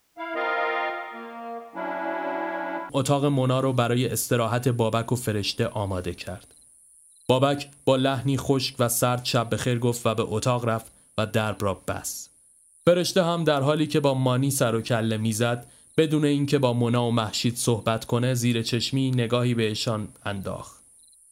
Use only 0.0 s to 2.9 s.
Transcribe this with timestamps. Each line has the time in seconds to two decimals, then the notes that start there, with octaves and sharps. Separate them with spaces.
0.18 E4 F5
0.35 C4 F4 A#4 D#5 F5
1.14 A#3
1.75 F#3 C#4 D4 E4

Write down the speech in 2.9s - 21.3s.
اتاق مونا رو برای استراحت بابک و فرشته آماده کرد. بابک با لحنی خشک و سرد شب بخیر گفت و به اتاق رفت و درب را بس فرشته هم در حالی که با مانی سر و کله می‌زد بدون اینکه با مونا و محشید صحبت کنه زیر چشمی نگاهی بهشان انداخت.